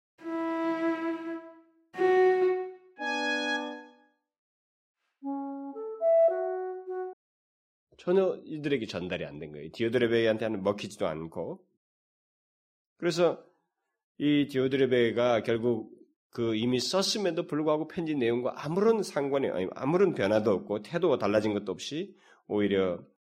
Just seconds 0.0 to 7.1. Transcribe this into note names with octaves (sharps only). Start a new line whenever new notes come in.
E4
F#4
B3 D4 G#5
C#4
A4
E5
F#4
F#4